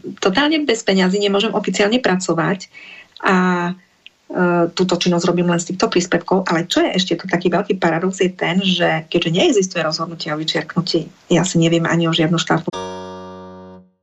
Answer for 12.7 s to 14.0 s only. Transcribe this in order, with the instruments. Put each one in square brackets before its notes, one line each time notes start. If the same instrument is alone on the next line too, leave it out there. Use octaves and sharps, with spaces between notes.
[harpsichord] F#2 A#4 D6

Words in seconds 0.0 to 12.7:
totálne bez peňazí nemôžem oficiálne pracovať a túto činnosť robím len z týchto príspevkov, ale čo je ešte tu taký veľký paradox je ten, že keďže neexistuje rozhodnutie o vyčiarknutí, ja si neviem ani o žiadnu štátnu